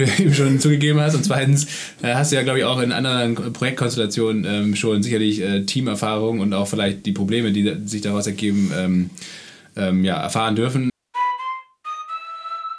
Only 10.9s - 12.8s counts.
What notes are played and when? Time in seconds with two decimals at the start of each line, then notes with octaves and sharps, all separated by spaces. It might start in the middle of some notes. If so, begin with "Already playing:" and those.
11.15 B5
11.38 C6
11.85 D#6
12.08 E6